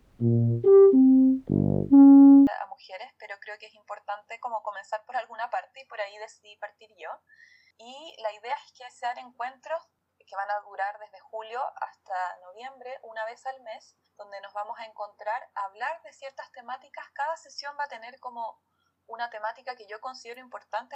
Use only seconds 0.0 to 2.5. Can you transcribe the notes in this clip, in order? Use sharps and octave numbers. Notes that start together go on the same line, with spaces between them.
A#2
G4
C4
G1
C#4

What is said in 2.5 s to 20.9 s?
a mujeres, pero creo que es importante como comenzar por alguna parte y por ahí decidí partir yo. Y la idea es que sean encuentros que van a durar desde julio hasta noviembre, una vez al mes, donde nos vamos a encontrar a hablar de ciertas temáticas. Cada sesión va a tener como una temática que yo considero importante